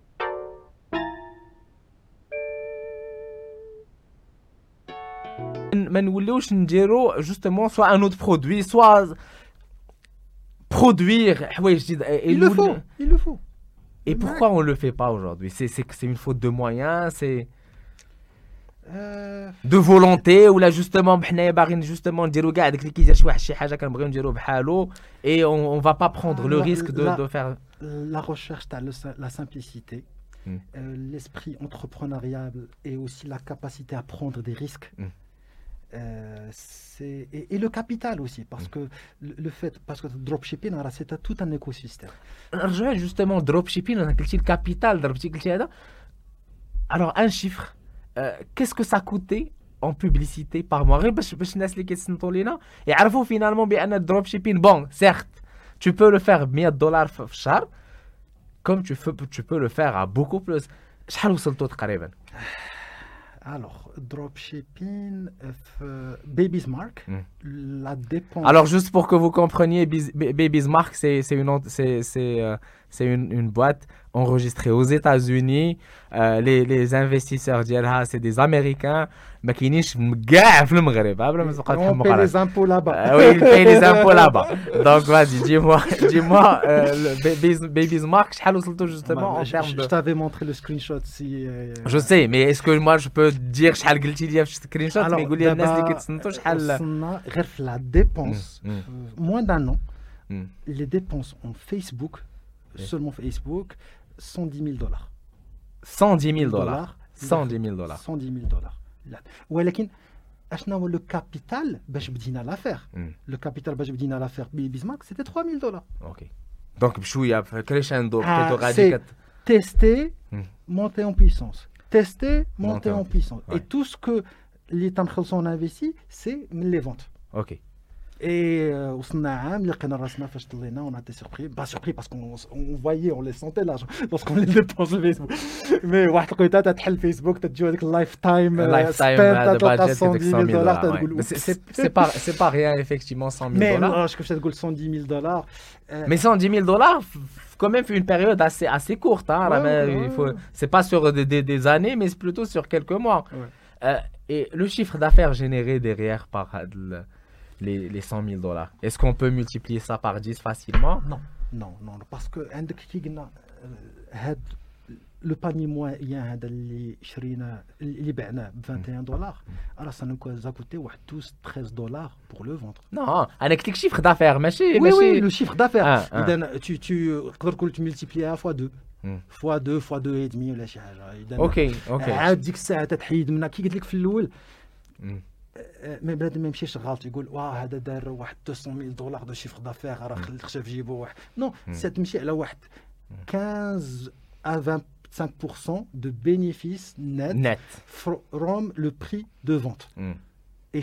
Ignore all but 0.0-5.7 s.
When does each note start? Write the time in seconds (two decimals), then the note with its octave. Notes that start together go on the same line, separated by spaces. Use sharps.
0.20 F#4 A4 A#4 C5 D5
0.92 A1 E4 F4 G#5 A#5 A6
2.32 A4 D5 D7
4.88 A4 C#5 F#5
5.24 A3
5.38 B2 E4 F#4
5.55 A4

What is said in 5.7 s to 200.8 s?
ما نوليوش نديروا justement soit un autre produit soit produire حوايج جديد il le faut il le faut et pourquoi on le fait pas aujourd'hui c'est c'est une faute de moyens c'est de volonté ou là justement حنايا باغيين justement نديرو كاع داك اللي كيدير شي واحد شي حاجه كنبغيو نديرو بحالو et on, on va pas prendre le risque de, de faire la recherche la simplicité mm. euh, l'esprit entrepreneurial et aussi la capacité à prendre des risques mm. euh, et, et, le capital aussi parce mm. que le, le, fait parce que dropshipping c'est tout un écosystème justement dropshipping on a le capital alors un chiffre euh, qu'est-ce que ça coûtait en publicité par mois باش باش الناس اللي كيتصنتوا لينا يعرفوا finalement بان الدروب شيبين بون سيرت tu peux le faire ب 100 دولار في الشهر comme tu peux tu peux le faire à beaucoup plus شحال وصلتوا تقريبا alors, dropshipping, euh, Baby's Mark, hmm. la dépense. Alors, juste pour que vous compreniez, Baby's Mark, c'est une, euh, une, une boîte enregistrée aux États-Unis. Euh, les, les investisseurs d'Yelha, c'est des Américains. ما كاينينش كاع في المغرب قبل ما تبقى تحمق على les impôts là-bas oui il paye les impôts là-bas donc vas-y dis-moi dis-moi euh, Baby's Mark شحال وصلتوا justement en termes de je t'avais montré le screenshot si je sais mais est-ce que moi je peux dire شحال قلتي لي في السكرين شوت يقول لي الناس اللي كيتصنتوا شحال وصلنا غير في la dépense moins d'un an les dépenses en Facebook seulement Facebook 110 000 dollars 110 000 dollars 110 000 dollars 110 000 dollars ولكن اشنا هو لو كابيتال باش بدينا لافير لو كابيتال باش بدينا لافير بيزمارك سيتي 3000 دولار اوكي دونك بشويه كريشاندو بلوتو غادي تيستي monter en puissance tester monter en puissance et tout ce que les تنخلصوا on investit c'est les ventes ok et وصلنا عام لقينا راسنا فاش طلينا on a été surpris pas surpris parce qu'on on voyait on les sentait l'argent parce qu'on les dépense le Facebook mais واحد لقيتها تتحل فيسبوك تجيو هذيك اللايف تايم لايف تايم تلقى 100 000 دولار تقول سي با سي با rien effectivement 100 000 دولار mais كيفاش تقول 110 000 دولار mais 110 000 dollars quand même une période assez assez courte hein ouais, ouais, il faut c'est pas sur des, des, des années mais c'est plutôt sur quelques mois euh, et le chiffre d'affaires généré derrière par les, les 100 000 dollars. Est-ce qu'on peut multiplier ça par 10 facilement Non, non, non, parce que le panier moyen اللي شرينا اللي بعنا ب 21 دولار راه ça nous a coûté 12 13 dollars pour le vendre non انا قلت لك chiffre d'affaires ماشي oui oui le chiffre d'affaires اذا tu tu تقدر تقول tu multiplies fois 2 fois 2 fois 2 et demi ولا شي حاجه اوكي اوكي عاد ديك الساعه تتحيد منها كي قلت لك في الاول مي بنادم ما يمشيش غلط يقول واه هذا دار واحد 200 دولار دو شيفر دافير راه خشى في جيبو واحد نو تمشي على واحد 15 à 25% de bénéfices nets Net. from le prix de vente. Mm. Et ouais.